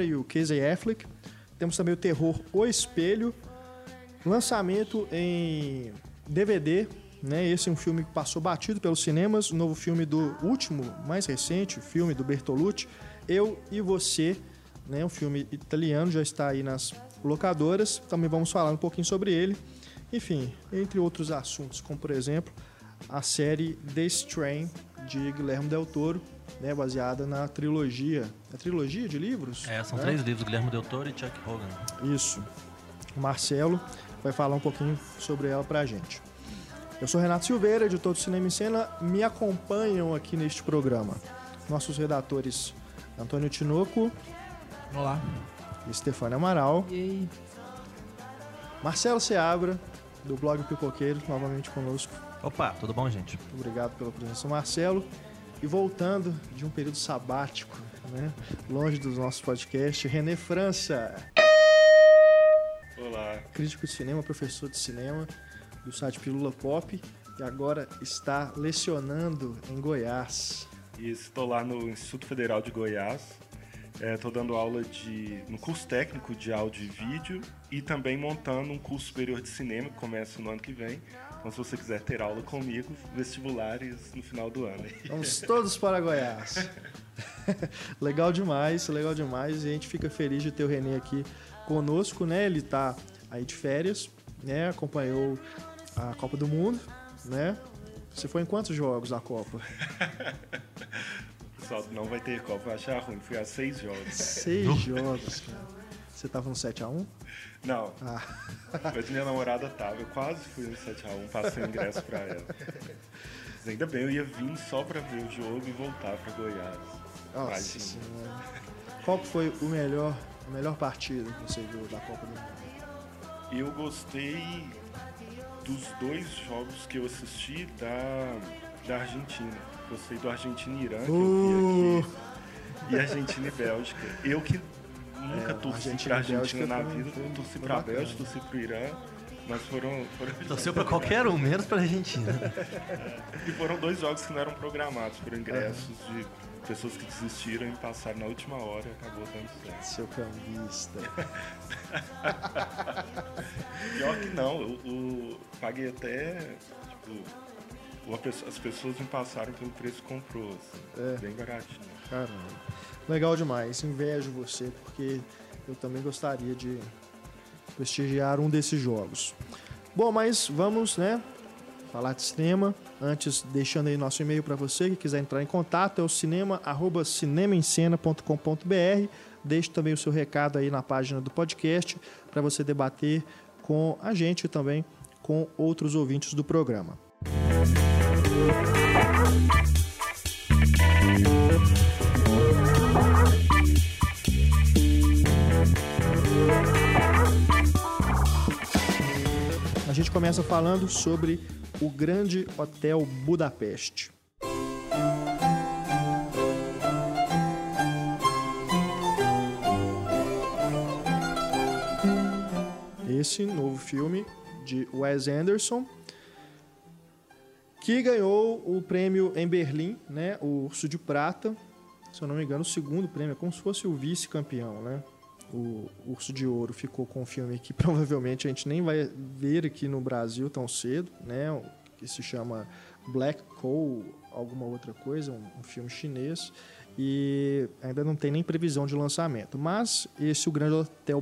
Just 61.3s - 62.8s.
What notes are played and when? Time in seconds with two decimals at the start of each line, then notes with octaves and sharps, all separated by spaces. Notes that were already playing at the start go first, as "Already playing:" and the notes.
61.38 D#5